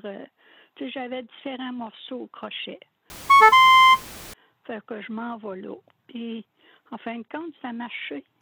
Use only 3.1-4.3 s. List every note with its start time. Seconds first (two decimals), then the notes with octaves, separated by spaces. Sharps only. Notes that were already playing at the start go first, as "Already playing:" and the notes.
3.30 C#6
3.41 A4
3.52 C6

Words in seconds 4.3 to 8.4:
Fait que je m'en vais là. Puis, en fin de compte, ça marchait.